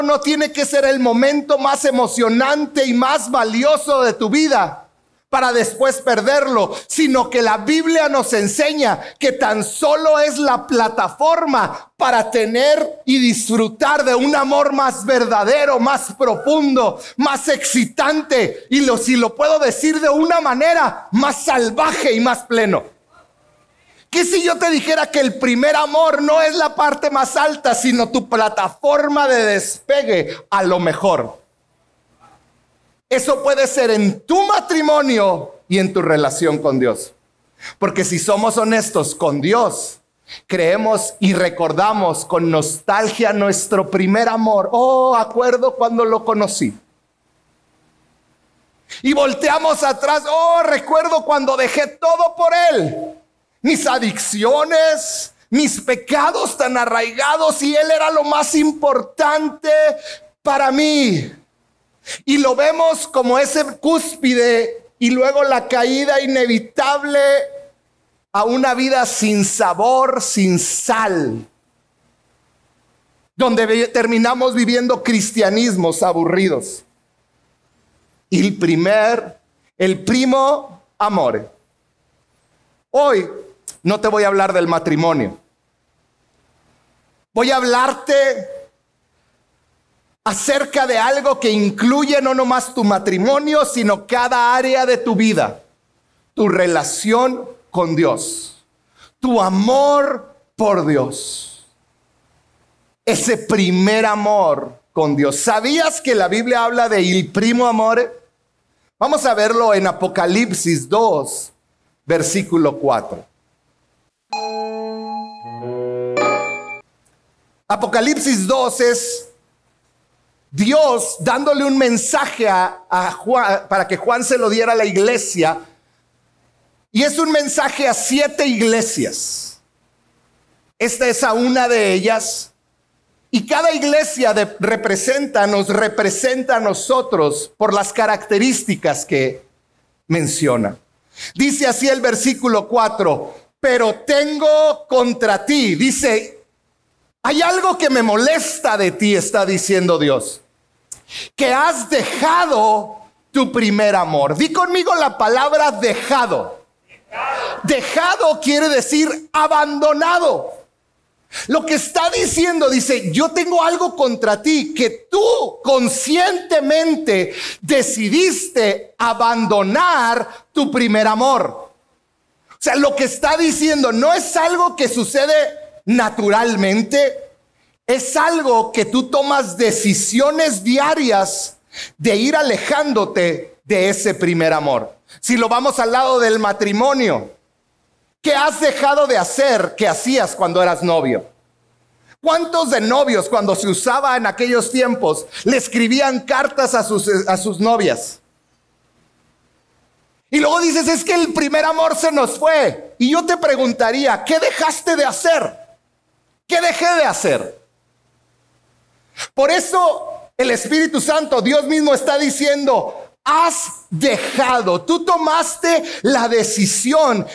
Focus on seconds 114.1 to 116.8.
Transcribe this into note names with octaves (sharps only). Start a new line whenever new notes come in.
A3 G#5
A#2
B2
G#4 D5 D7